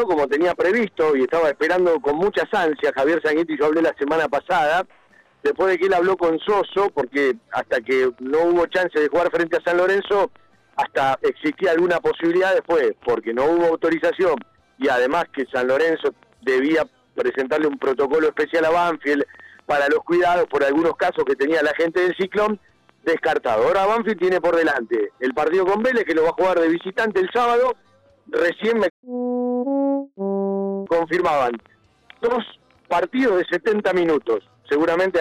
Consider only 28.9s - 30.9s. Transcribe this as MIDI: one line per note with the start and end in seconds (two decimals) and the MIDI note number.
29.06 29.64 59
29.65 29.99 61
30.20 30.84 55